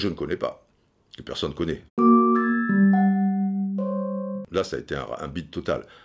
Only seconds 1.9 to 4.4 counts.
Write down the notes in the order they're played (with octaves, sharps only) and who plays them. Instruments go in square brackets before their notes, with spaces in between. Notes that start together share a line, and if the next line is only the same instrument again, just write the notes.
[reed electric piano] A#3 [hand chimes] F#4 D6
[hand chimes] E6 G#6 A6
[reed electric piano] G3 [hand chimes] A6
[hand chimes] F#5
C5 C#5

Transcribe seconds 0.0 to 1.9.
je ne connais pas que personne ne connaît.